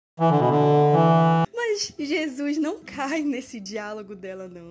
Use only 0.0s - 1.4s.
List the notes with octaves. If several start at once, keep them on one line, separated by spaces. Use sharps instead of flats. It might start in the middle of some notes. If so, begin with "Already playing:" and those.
E3
D3
B2
D3
E3